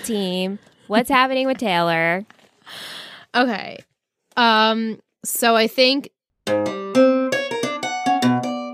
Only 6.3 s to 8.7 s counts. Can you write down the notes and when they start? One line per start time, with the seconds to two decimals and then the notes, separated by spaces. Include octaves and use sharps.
6.47 G#2
6.66 G3
6.95 C4
7.32 C#5
7.51 A#4
7.63 D4
7.83 F#5
8.06 C#4
8.22 B2
8.43 D5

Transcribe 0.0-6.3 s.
team? What's happening with Taylor? Okay, um, so I think